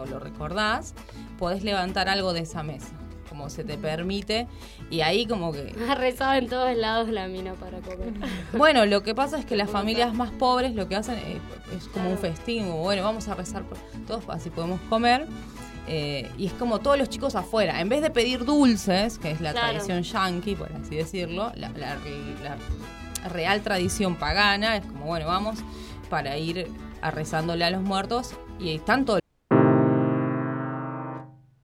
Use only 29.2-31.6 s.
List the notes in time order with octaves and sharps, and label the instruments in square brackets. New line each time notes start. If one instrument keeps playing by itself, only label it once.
[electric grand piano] A2 C3 D#3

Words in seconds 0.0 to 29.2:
lo recordás, podés levantar algo de esa mesa, como se te permite, y ahí como que Ha rezado en todos lados la mina para comer. bueno, lo que pasa es que las familias más pobres lo que hacen es, es como un festín, como, bueno, vamos a rezar por todos, así podemos comer. Eh, y es como todos los chicos afuera. En vez de pedir dulces, que es la Claro. tradición yankee, por así decirlo, la, la- la real tradición pagana es como, bueno, vamos para ir a rezándole a los muertos. Y están todos